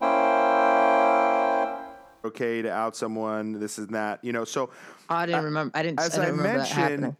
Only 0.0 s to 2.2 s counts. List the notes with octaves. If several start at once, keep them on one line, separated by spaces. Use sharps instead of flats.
A#3 C#4 E4 C5 G5